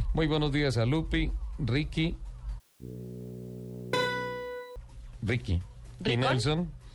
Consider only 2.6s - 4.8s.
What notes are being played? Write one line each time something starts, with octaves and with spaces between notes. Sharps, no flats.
B1
B4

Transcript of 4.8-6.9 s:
Ricky y ¿Ricón? Nelson.